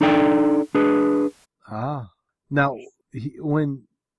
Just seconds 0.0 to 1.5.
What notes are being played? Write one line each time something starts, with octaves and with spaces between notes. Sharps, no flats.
D4 D#4 A4 D5 G5
D4 G#4 B4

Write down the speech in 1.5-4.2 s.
Ah, now he, when